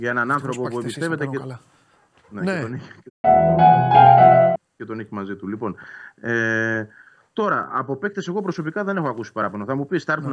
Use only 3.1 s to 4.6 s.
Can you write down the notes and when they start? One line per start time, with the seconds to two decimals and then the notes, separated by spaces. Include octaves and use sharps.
3.24 E1 E5 F#5
3.48 F3
3.59 F#5 G#5
3.71 C3
3.91 G#5
3.94 C3 F5 G5
4.18 F3 E5 F#5
4.31 E5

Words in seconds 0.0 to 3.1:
Για έναν άνθρωπο που εμπιστεύεται και... Ναι, ναι. Και, τον έχει,